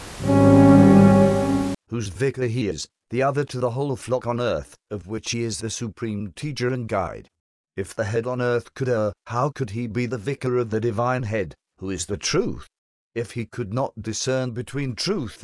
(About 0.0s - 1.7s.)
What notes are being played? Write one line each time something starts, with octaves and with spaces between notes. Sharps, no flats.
G#1 G3 C#4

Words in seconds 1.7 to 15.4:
whose vicar he is, the other to the whole flock on earth, of which he is the supreme teacher and guide. If the head on earth could err, how could he be the vicar of the divine head, who is the truth? If he could not discern between truth